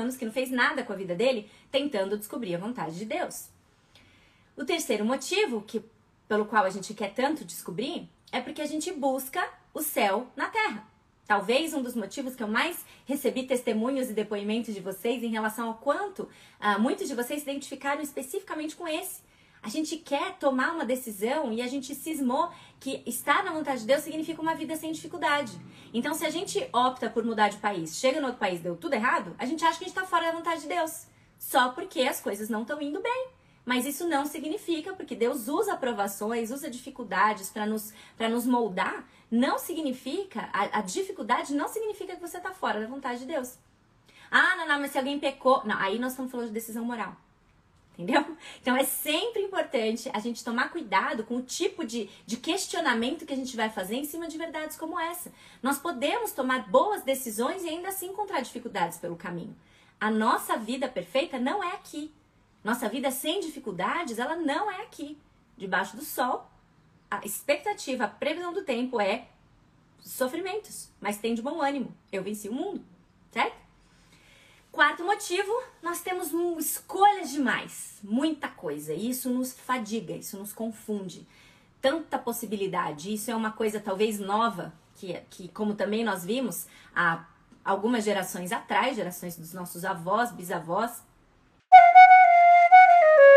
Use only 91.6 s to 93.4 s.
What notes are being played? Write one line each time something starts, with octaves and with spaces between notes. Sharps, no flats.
F#5
F5
F#5
F#5
F5
F#5
F5
D#5
C#5